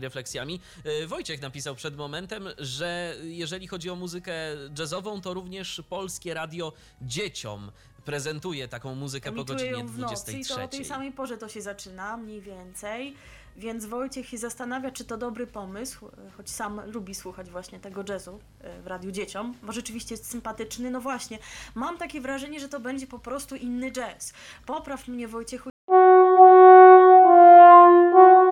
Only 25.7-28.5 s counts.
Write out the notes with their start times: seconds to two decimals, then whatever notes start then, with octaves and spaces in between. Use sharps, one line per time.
25.91 F#4
26.36 F#4
27.25 F4
28.14 F#4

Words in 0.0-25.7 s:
refleksjami. Y, Wojciech napisał przed momentem, że jeżeli chodzi o muzykę jazzową, to również polskie radio dzieciom prezentuje taką muzykę po godzinie ją w nocy i 23. to o tej samej porze to się zaczyna, mniej więcej. Więc Wojciech się zastanawia, czy to dobry pomysł, choć sam lubi słuchać właśnie tego jazzu e, w radiu dzieciom, bo rzeczywiście jest sympatyczny. No właśnie, mam takie wrażenie, że to będzie po prostu inny jazz. Popraw mnie Wojciechu,